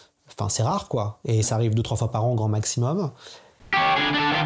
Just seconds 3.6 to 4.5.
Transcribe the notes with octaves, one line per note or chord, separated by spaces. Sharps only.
G4 C#5
D3 G#4
D4 A4
D#3 F4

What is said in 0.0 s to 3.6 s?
Enfin, c'est rare, quoi. Et ça arrive deux, trois fois par an, grand maximum